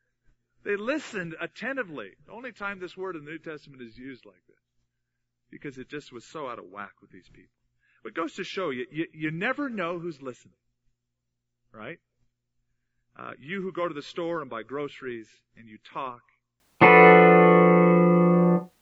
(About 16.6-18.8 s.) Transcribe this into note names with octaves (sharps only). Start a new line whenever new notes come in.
F3 D4 F#4 A4 B4